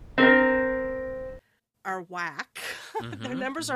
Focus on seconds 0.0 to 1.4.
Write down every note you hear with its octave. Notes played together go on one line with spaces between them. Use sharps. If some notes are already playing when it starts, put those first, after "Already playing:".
C4 A#4